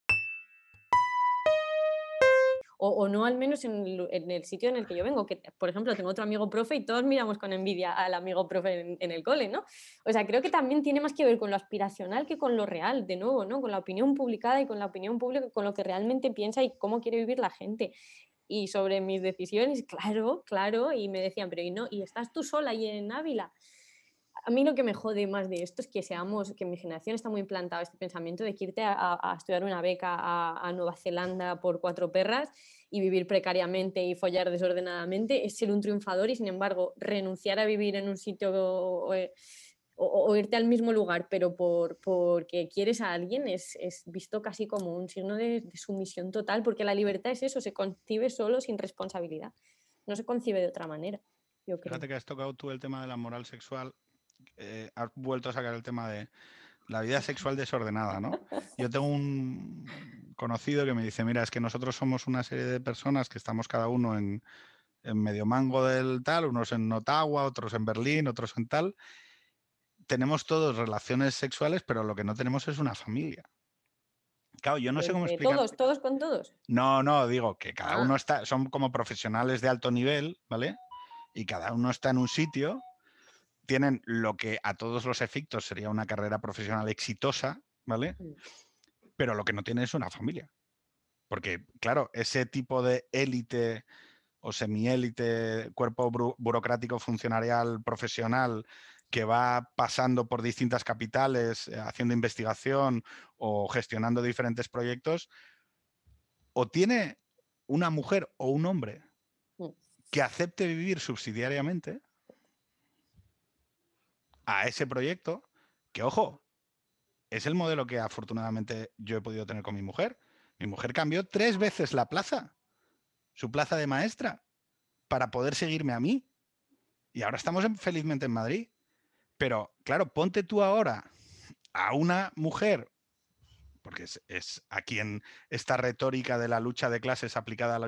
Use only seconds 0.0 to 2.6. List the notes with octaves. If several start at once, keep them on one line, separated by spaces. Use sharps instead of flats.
E7
B5
D#5
C5